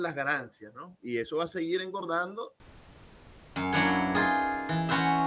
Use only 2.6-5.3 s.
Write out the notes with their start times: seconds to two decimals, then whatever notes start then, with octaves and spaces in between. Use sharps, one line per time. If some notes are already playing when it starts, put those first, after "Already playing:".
3.56 F#2
3.73 F#3 A#3 D4 E4 B4 C#5
4.15 D#4 F4 G#4
4.69 E3
4.89 E3 C#4 F#4 B4 C5 E5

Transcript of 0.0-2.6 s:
las ganancias, ¿no? Y eso va a seguir engordando